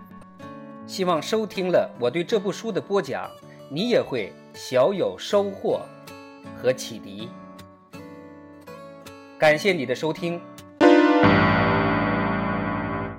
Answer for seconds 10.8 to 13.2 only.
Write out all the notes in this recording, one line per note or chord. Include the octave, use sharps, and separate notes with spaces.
D4 D#4 F4 B4
A1 G2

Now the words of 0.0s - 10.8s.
希望收听了我对这部书的播讲，你也会小有收获和启迪。感谢你的收听，